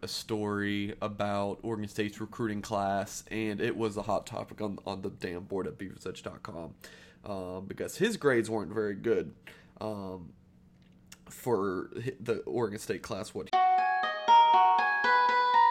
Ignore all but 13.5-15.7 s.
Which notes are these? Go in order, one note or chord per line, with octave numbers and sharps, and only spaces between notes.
F#4
G#5
D#5
A#4
F#4
G#5
B4
B4
A#5